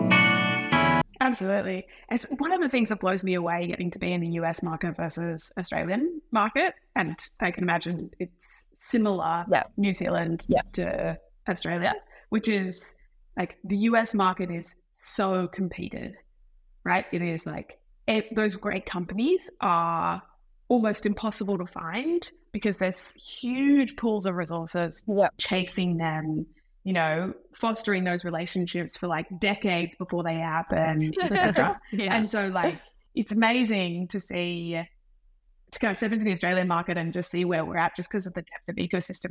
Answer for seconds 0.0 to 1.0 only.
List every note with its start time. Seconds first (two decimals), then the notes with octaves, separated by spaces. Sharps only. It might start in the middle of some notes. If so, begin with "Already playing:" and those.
Already playing: B1 A2 E3
0.11 D4 F#4
0.72 E2 D3 C#4 E4